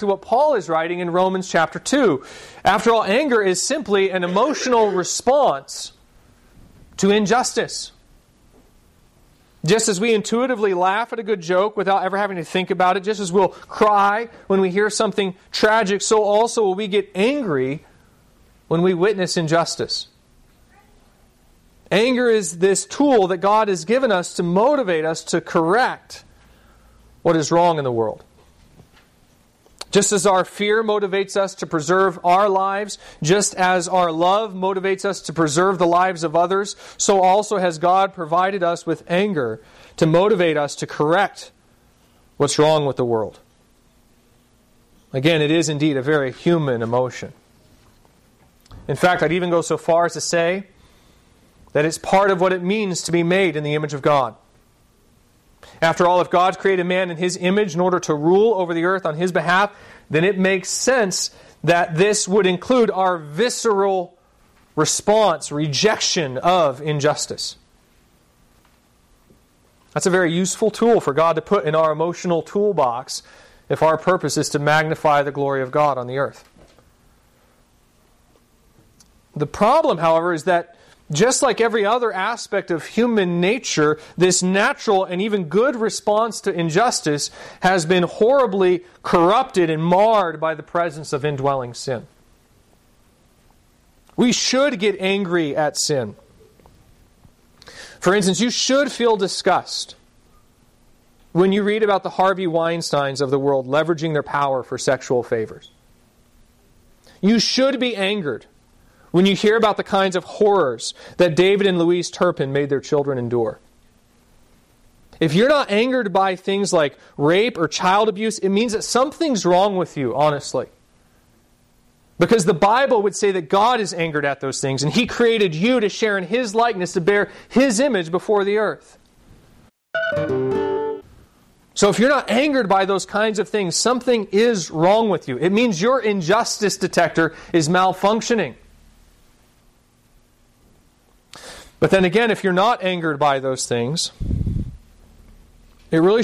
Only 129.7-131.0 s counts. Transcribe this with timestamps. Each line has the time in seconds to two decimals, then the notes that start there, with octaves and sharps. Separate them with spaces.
129.95 E5 F#6
130.12 D#3 D#4 D5
130.29 C3 G4
130.51 D4 A4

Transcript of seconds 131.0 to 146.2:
So if you're not angered by those kinds of things, something is wrong with you. It means your injustice detector is malfunctioning. But then again, if you're not angered by those things, it really